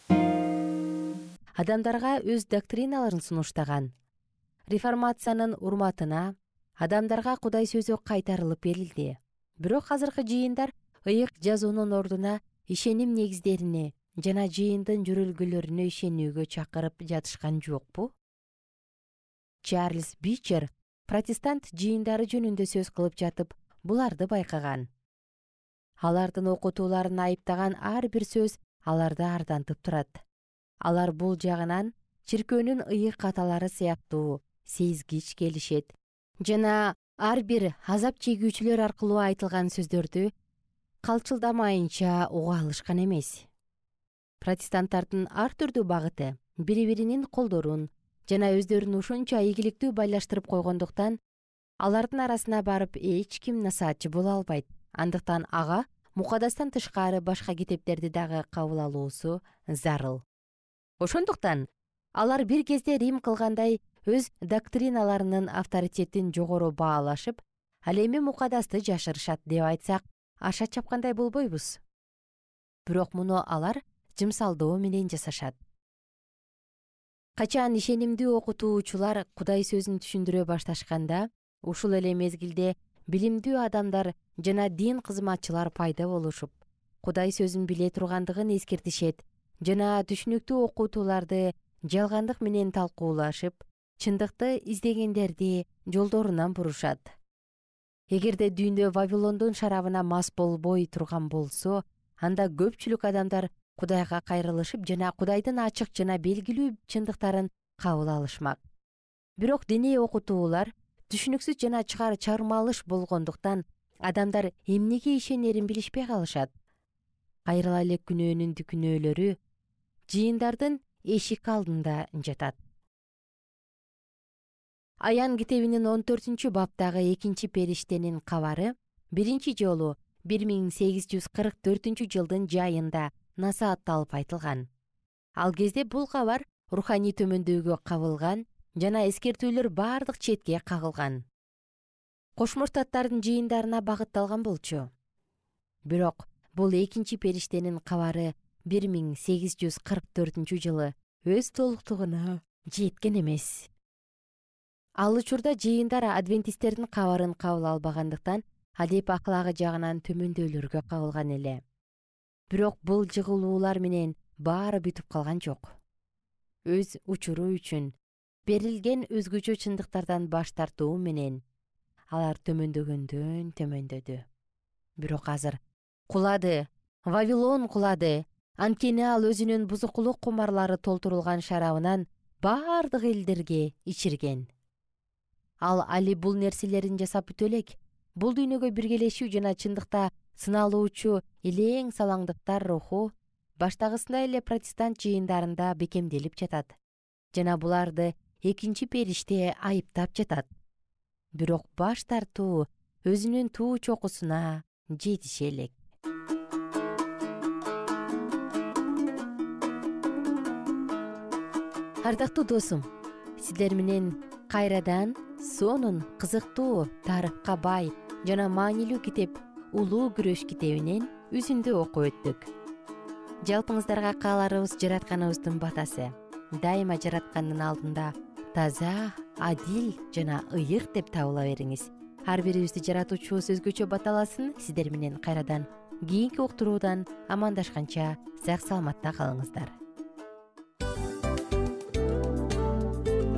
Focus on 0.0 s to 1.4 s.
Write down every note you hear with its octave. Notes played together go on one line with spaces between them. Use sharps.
F3 D#4 F4 A#4 F5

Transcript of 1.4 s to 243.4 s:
адамдарга өз доктриналарын сунуштаган. Реформациянын урматына адамдарга кудай сөзү кайтарылып берилди. Бирок азыркы жыйындар ыйык жазуунун ордуна ишеним негиздерине жана жыйындын жөрөлгөлөрүнө ишенүүгө чакырып жатышкан жокпу? Чарльз бичер протестант жыйындары жөнүндө сөз кылып жатып буларды байкаган алардын окутууларын айыптаган ар бир сөз аларды ардантып турат. Алар бул жагынан чиркөөнүн ыйык аталары сыяктуу сезгич келишет. Жана ар бир азап чегүүчүлөр аркылуу айтылган сөздөрдү калчылдамайынча уга алышкан эмес. Протестанттардын ар түрдүү багыты бири биринин колдорун жана өздөрүн ушунча ийгиликтүү байлаштырып койгондуктан алардын арасына барып эч ким насаатчы боло албайт. Андыктан ага мукадастан тышкары башка китептерди дагы кабыл алуусу зарыл. Ошондуктан алар бир кезде рим кылгандай өз доктриналарынын авторитетин жогору баалашып ал эми мукадасты жашырышат деп айтсак аша чапкандай болбойбуз. Бирок муну алар жымсалдоо менен жасашат. Качан ишенимдүү окутуучулар кудай сөзүн түшүндүрө башташканда ушул эле мезгилде билимдүү адамдар жана дин кызматчылар пайда болушуп кудай сөзүн биле тургандыгын эскертишет жана түшүнүктүү окутууларды жалгандык менен талкуулашып чындыкты издегендерди жолдорунан бурушат. Эгерде дүйнө вавилондун шарабына мас болбой турган болсо анда көпчүлүк адамдар кудайга кайрылышып жана кудайдын ачык жана белгилүү чындыктарын кабыл алышмак. Бирок диний окутуулар түшүнүксүз жана чармалыш болгондуктан адамдар эмнеге ишенерин билишпей калышат. Кайрыла эле күнөөнүн күнөөлөрү жыйындардын эшик алдында жатат. Аян китебинин он төртүнчү баптагы экинчи периштенин кабары биринчи жолу бир миң сегиз жүз кырк төртүнчү жылдын жайында насаатталып айтылган. Ал кезде бул кабар руханий төмөндөөгө кабылган жана эскертүүлөр бардык четке кагылган. Кошмо штаттардын жыйындарына багытталган болчу. Бирок бул экинчи периштенин кабары бир миң сегиз жүз кырк төртүнчү жылы өз толуктугуна жеткен эмес. Ал учурда жыйындар адвентисттердин кабарын кабыл албагандыктан адеп аклагы жагынан төмөндөөлөргө кагылган эле. Бирок бул жыгылуулар менен баары бүтүп калган жок. Өз учуру үчүн берилген өзгөчө чындыктардан баш тартуу менен. Алар төмөндөгөндөн төмөндөдү. Бирок азыр кулады вавилон кулады. Анткени ал өзүнүн бузукулук кумарлары толтурулган шарабынан бардык элдерге ичирген. Ал али бул нерселерин жасап бүтө элек. Бул дүйнөгө биргелешүү жана чындыкта сыналуучу илең салаңдыктар руху баштагысындай эле протестант жыйындарында бекемделип жатат. Жана буларды экинчи периште айыптап жатат. Бирок баш тартуу өзүнүн туу чокусуна жетише элек. Ардактуу досум сиздер менен кайрадан сонун кызыктуу тарыхка бай жана маанилүү китеп улуу күрөш китебинен үзүндү окуп өттүк. Жалпыңыздарга кааларыбыз жаратканыбыздын батасы дайыма жараткандын алдында таза адил жана ыйык деп табыла бериңиз. Ар бирибизди жаратуучубуз өзгөчө баталасын сиздер менен кайрадан кийинки уктуруудан амандашканча сак саламатта калыңыздар